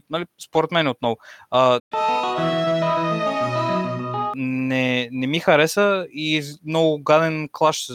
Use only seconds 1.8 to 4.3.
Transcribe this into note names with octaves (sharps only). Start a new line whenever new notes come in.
A4 D#5
B3
F#4
E3 E5
E3
E3
E4 D#5
E3
A3
C#4
B2
E4
F#3
B2
B2
G#4